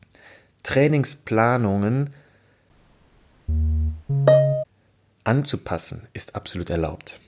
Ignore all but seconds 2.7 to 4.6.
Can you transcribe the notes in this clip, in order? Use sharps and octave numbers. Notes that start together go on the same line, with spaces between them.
D#2
C#3
D#5